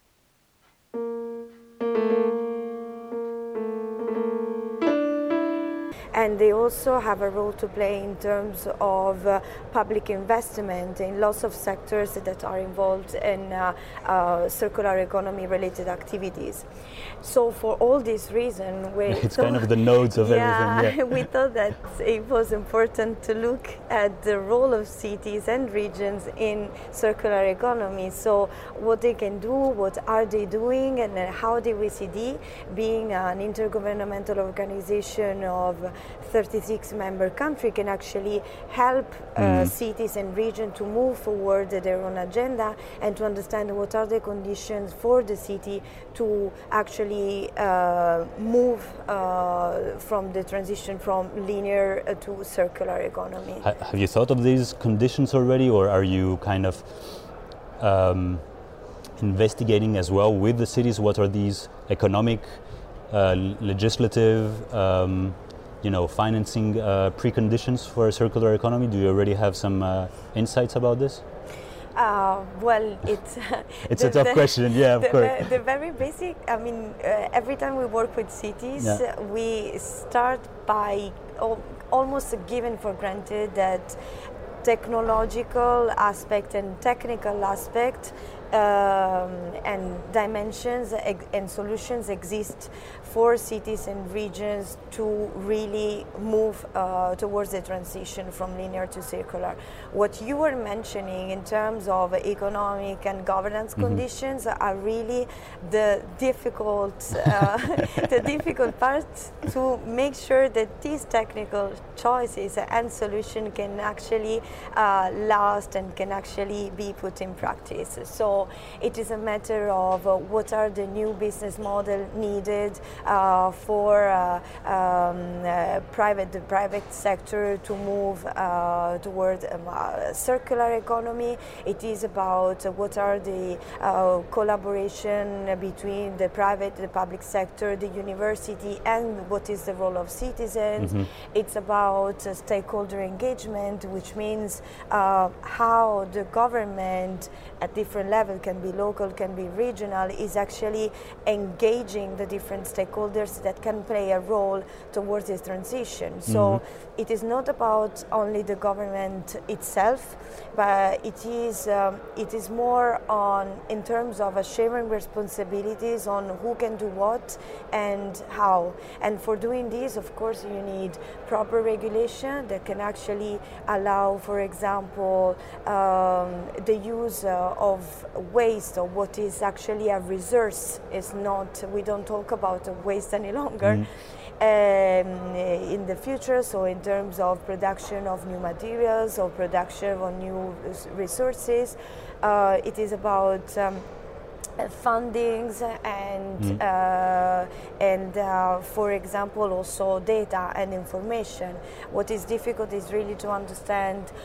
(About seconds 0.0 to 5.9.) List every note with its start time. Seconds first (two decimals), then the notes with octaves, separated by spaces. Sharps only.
0.94 A#3
1.81 A#3
1.95 A3
2.10 A#3
3.12 A#3
3.55 A3
3.99 A#3
4.07 A3
4.15 A#3
4.82 E4
4.87 D4
5.30 E4